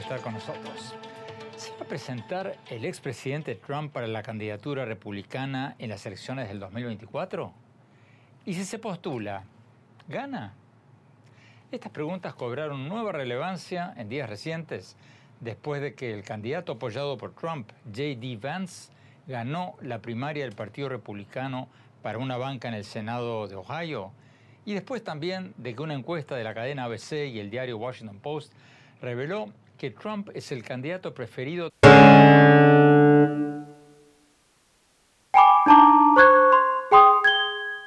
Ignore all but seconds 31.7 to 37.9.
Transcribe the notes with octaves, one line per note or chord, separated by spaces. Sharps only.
D3 G#3 C#4
G5 G#5 B5 D6
D4 D#4 A5 A#5 D6
C5 C#6 F#6 G#6
C6
G#4 G5 C6 D#6
G#6 G7